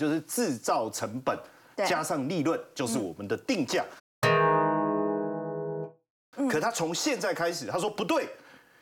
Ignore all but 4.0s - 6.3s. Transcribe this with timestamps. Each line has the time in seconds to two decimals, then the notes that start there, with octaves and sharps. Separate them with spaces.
4.23 D#3 E3 G#3